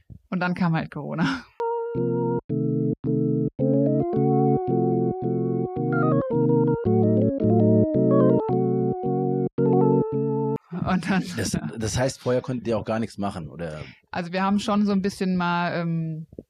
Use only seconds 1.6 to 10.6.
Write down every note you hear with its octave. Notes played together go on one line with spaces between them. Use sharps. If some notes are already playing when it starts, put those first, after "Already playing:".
Already playing: A#4
C3 F3 A#3
C3 D#3 A3
C3 D#3 A3
C#3 A3 C4
C#4
D#4
F4
C#3 A3 F#4
C3 F3 A3
C3 F3 A3
C3 D#3 A#3
F5
D#5
C#5
C5
C3 D#3 A#3 A#4
A#4
A#4
A2 F#3 A3 F#4
D#4
C4
C#4
A2 F#3 A3 D#4
F4
D#4
C3 F#3 A3
C#5
C5
A#4
A4
C3 F#3 A3 F#4
C#3 F#3 A#3
C#3 F#3 A#3 A#4
A4
F#4
A4
C#3 A3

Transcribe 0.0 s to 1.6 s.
Und dann kam halt Corona.